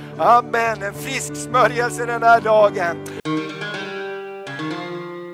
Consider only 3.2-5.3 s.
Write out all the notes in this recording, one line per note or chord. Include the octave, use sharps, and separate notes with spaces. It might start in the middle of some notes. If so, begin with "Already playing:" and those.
D#3
G3
G3
G#3
G3
C#3
D#3
F3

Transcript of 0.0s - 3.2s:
Amen, en frisk smörjelse den här dagen.